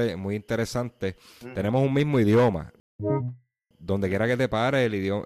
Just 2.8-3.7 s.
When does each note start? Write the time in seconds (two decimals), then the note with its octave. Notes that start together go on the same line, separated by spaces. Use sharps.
3.00 G#2 D#4 G#4 D#5
3.10 C#3
3.20 B2